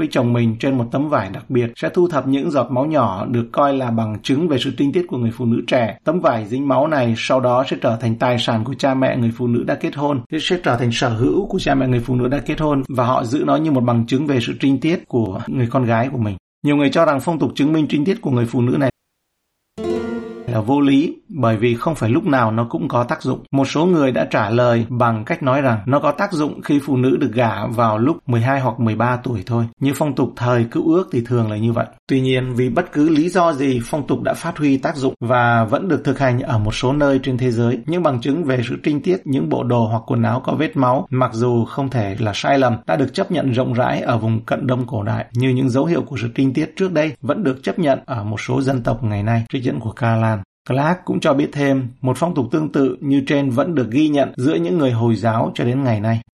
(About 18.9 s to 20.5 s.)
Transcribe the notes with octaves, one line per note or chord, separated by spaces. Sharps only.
A3
F4
B3
A#3